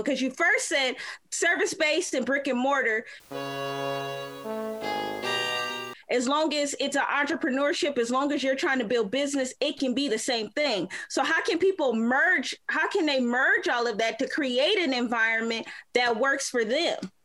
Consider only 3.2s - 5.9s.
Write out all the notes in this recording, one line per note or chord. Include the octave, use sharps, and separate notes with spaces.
C#3 B4 C#5
A3
G#1 G#4
B2 G4 A#5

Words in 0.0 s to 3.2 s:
Because you first said service based and brick and mortar.